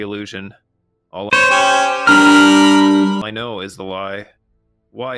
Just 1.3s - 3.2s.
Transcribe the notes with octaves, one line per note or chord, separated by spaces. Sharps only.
C5 C#5
C#4 G4
G3 D4 A#4 B5 F6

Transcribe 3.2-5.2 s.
I know is the lie. Why